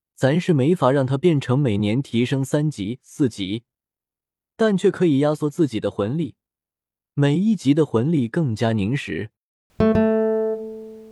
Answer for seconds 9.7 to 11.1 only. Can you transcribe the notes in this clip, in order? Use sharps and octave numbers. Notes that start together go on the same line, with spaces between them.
A3
A3